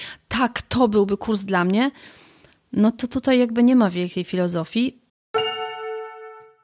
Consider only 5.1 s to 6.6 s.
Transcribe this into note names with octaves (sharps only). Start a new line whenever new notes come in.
A4 F#5 F7